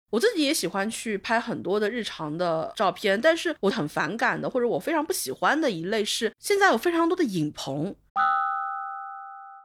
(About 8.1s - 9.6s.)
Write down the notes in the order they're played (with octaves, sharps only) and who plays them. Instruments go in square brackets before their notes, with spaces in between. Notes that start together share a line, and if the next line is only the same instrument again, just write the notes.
[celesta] G5 D#6 E6 F#6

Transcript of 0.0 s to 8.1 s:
我自己也喜欢去拍很多的日常的照片，但是我很反感的，或者我非常不喜欢的一类是，现在有非常多的影棚，